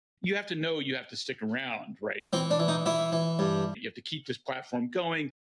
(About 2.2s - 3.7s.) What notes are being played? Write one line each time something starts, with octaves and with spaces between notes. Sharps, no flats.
E3 C4
D4
E3
D#4
E3 E4
E3
G2